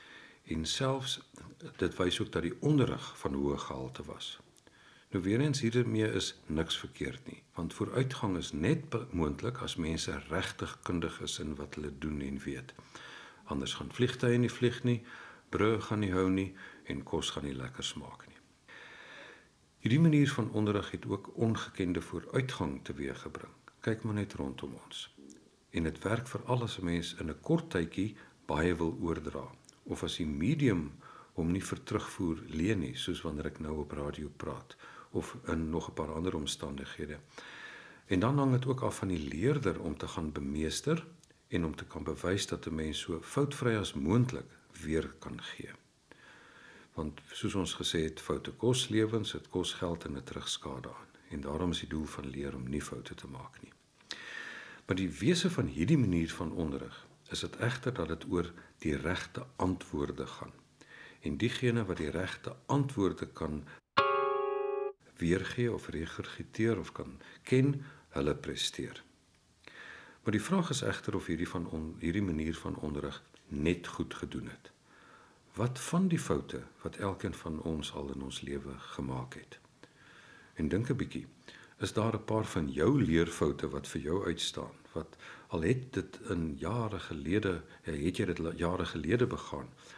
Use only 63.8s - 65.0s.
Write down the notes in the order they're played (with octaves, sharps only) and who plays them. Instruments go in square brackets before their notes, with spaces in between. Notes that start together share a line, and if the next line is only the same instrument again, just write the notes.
[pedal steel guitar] G4 G#4 C#5 C#6 F6